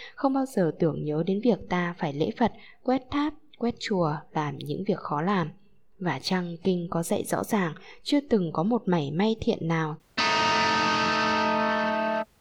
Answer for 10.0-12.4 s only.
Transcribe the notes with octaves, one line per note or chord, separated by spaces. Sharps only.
A3 D#4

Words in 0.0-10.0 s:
không bao giờ tưởng nhớ đến việc ta phải lễ Phật, quét tháp, quét chùa, làm những việc khó làm. Và chăng kinh có dạy rõ ràng, Chưa từng có một mảy may thiện nào